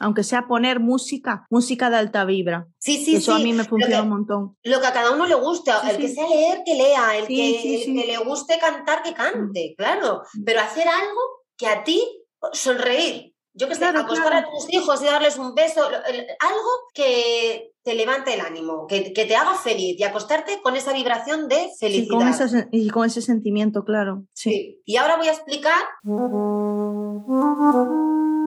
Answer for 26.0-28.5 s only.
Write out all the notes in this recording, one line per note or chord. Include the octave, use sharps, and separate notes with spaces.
G#3
B3
G#3
C4
D4
D4
B3
D#4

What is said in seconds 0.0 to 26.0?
aunque sea poner música, música de alta vibra. Sí, sí, Eso sí. a mí me Lo funciona que- un montón. Lo que a cada uno le guste, Sí, el que sea leer, que lea, el, Sí, que, el que le guste cantar, que cante, claro. Pero hacer algo que a ti sonreír. Yo que sé, Claro, acostar claro. a tus hijos y darles un beso, algo que te levante el ánimo, que, que te haga feliz y acostarte con esa vibración de Sí, felicidad. con ese, sen- y con ese sentimiento, claro. Sí. Sí. Y ahora voy a explicar